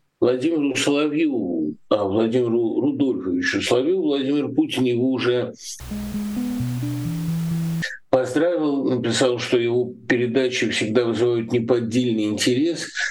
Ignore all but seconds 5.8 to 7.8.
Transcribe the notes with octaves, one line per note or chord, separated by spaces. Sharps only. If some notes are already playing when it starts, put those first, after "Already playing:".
Already playing: B1
G#3
G#3
B3
B2
D4
E3
E3
E3